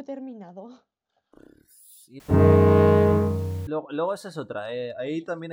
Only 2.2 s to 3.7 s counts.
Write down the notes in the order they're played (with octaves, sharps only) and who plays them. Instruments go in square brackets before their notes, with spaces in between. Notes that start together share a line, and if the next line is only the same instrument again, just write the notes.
[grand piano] F#2 [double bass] D#3 [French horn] G#3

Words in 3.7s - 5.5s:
luego, luego esa es otra. eh, Ahí también